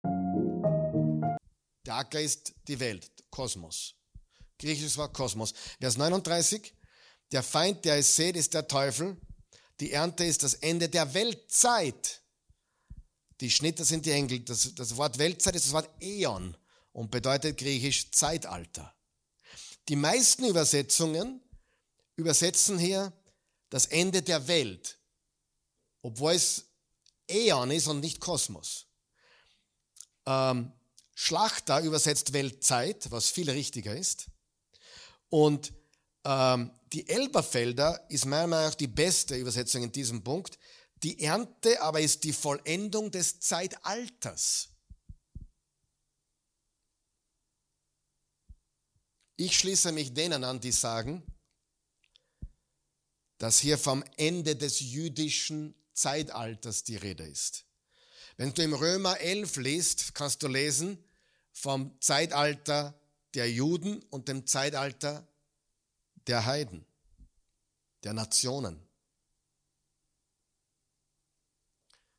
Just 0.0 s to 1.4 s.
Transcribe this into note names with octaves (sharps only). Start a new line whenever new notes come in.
F#2 F5
F3 G#3 B3 D#4
D#2 D#5
D#3 A#3 D#4
F5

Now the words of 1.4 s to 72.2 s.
Der Acker ist die Welt, Kosmos. Griechisches Wort Kosmos. Vers 39. Der Feind, der es seht, ist der Teufel. Die Ernte ist das Ende der Weltzeit. Die Schnitter sind die Engel. Das, das Wort Weltzeit ist das Wort Äon und bedeutet griechisch Zeitalter. Die meisten Übersetzungen übersetzen hier das Ende der Welt, obwohl es Äon ist und nicht Kosmos. Ähm, Schlachter übersetzt Weltzeit, was viel richtiger ist. Und ähm, die Elberfelder ist meiner Meinung nach die beste Übersetzung in diesem Punkt. Die Ernte aber ist die Vollendung des Zeitalters. Ich schließe mich denen an, die sagen, dass hier vom Ende des jüdischen Zeitalters die Rede ist. Wenn du im Römer 11 liest, kannst du lesen vom Zeitalter der Juden und dem Zeitalter der Heiden, der Nationen.